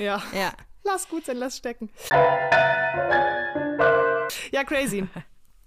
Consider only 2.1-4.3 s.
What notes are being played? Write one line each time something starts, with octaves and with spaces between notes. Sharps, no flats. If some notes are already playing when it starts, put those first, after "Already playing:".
B4 E5 F5 G5 A#5 A6
E5 F#5 A#5 F#6 A6 D#7
F4 C#5
D5 G#5 G#6 A6
D4
A#4 C5 E5 D6 F#6